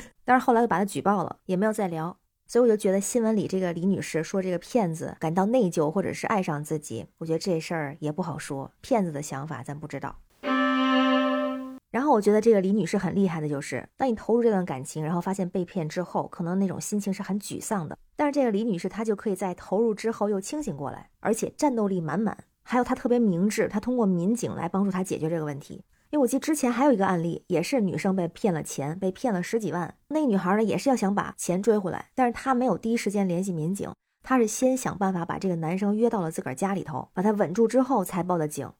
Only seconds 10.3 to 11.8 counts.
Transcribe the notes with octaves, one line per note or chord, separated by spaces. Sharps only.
C4 D5